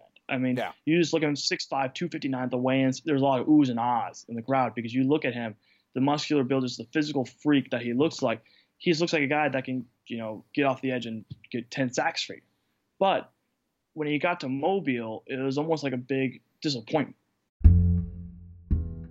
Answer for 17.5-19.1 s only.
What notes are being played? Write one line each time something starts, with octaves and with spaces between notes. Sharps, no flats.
F2
E2